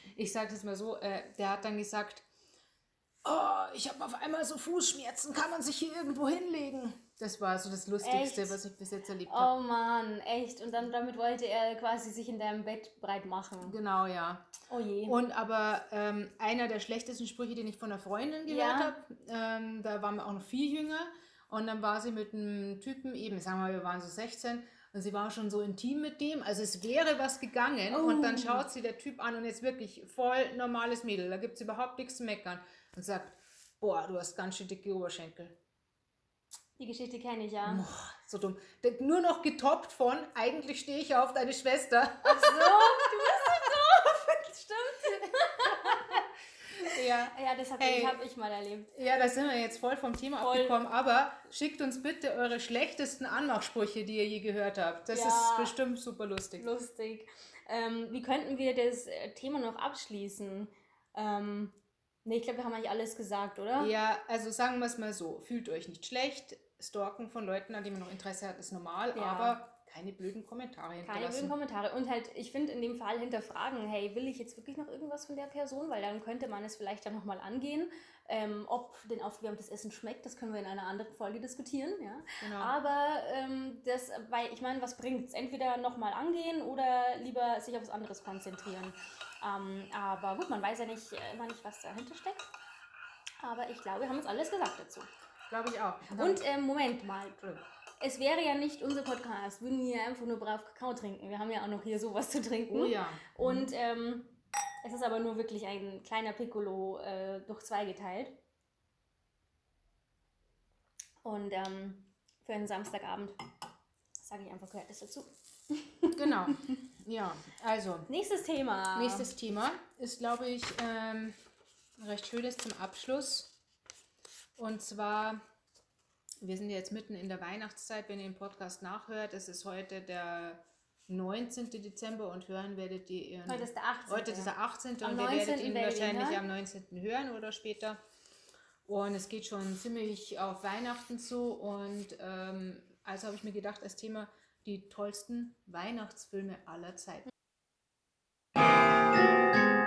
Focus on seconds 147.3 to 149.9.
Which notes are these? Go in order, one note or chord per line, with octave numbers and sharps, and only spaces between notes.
C3 E3 A#3 D#4 G4 A#4 G#5 D#6
A3 F4 F#4 A6 A#6 E7
G#3 B3 G#4 G#6 A6 C#7